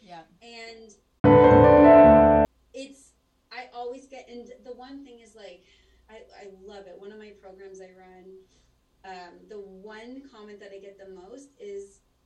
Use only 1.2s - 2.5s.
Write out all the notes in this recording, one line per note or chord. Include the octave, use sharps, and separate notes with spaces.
D3 B4
C5
D3
D5
D4
E5
D2